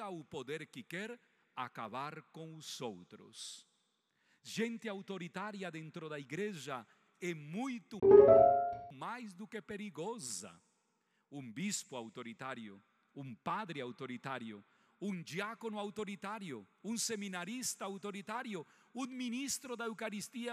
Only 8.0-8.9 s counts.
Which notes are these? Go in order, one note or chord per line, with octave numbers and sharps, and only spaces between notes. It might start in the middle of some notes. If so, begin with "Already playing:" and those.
G4
G#4
C#5
E5
F5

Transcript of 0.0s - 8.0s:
ao poder que quer, acabar com os outros. Gente autoritária dentro da igreja é muito